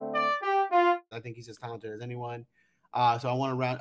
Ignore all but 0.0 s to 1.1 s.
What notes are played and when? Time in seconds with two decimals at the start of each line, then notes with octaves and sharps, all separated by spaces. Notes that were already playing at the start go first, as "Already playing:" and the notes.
Already playing: D3 A3 C4
0.14 D5
0.43 G4
0.71 F4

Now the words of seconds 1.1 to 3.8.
I think he's as talented as anyone. Uh, so I want to round.